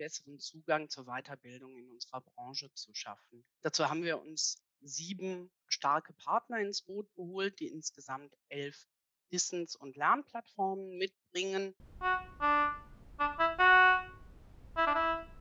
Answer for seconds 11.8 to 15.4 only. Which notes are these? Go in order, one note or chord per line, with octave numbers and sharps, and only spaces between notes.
F#4
D4
D4
E4
F#4
E4
D4
E4